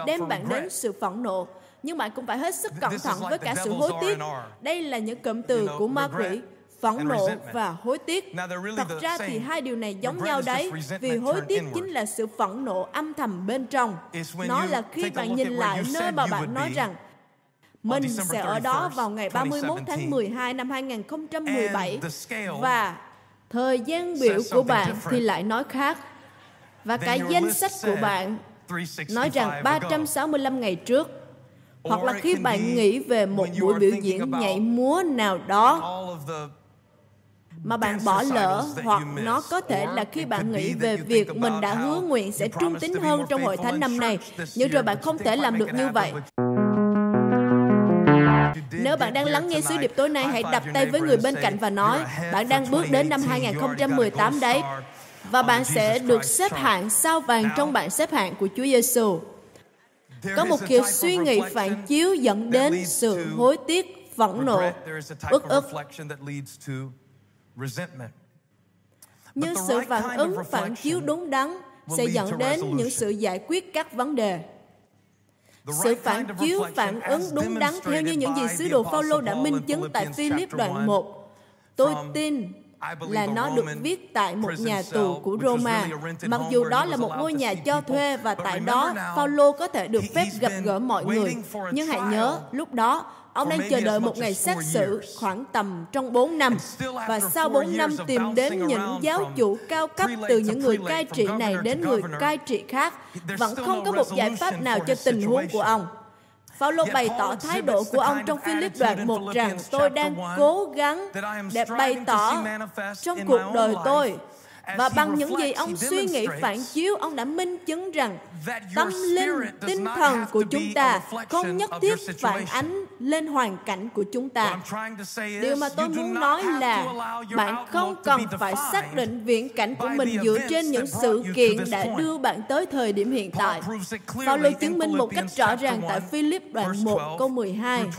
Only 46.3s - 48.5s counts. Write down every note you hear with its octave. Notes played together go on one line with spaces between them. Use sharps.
B2
G#3
G#3
G#3
B2
B3
B2
G#3
F3
D3
D2